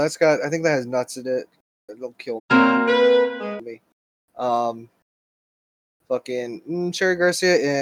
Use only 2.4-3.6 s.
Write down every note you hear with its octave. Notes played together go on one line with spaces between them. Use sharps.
F#3 A#3 C4 A#4
B4
G#3